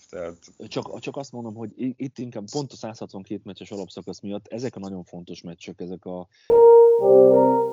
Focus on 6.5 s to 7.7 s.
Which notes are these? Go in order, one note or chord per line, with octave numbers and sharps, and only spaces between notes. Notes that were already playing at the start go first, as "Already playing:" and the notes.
Already playing: A#4
C3 G3 C4 G4
A#4